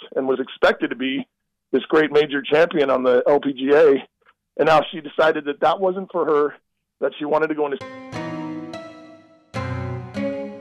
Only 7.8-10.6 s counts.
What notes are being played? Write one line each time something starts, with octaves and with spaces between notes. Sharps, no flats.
C4
E3 B3 D#4
E5
F#2 B2 C4
G#3 C#4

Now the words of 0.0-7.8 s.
and was expected to be this great major champion on the LPGA. And now she decided that that wasn't for her, that she wanted to go into